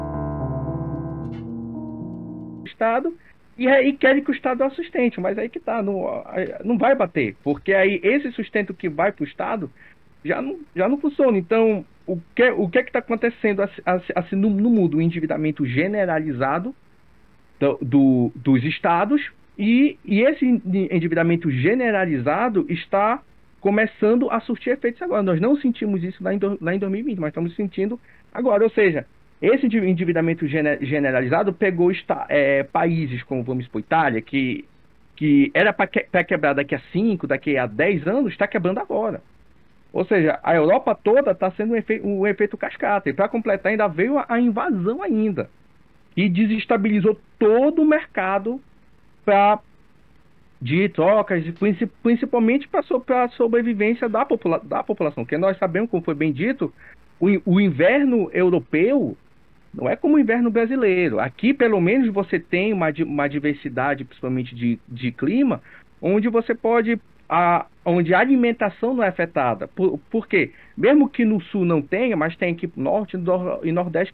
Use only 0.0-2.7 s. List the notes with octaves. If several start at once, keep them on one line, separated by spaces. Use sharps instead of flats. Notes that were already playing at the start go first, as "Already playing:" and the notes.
Already playing: D2 E3 A3
D2
C3
E3
E3
A#2
A#2
D#4
F3
D#4